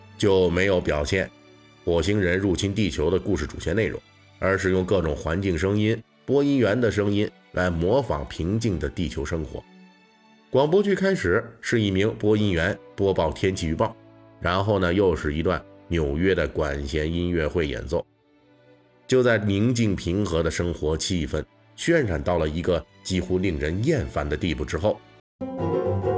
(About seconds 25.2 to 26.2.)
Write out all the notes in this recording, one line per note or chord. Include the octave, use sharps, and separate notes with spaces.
C4
F#2 A#2 E3 E4 F4 A#4
F4 F#4 A4 A#4 C5
G2
D2 G#2 F#4 A4 A#4 C5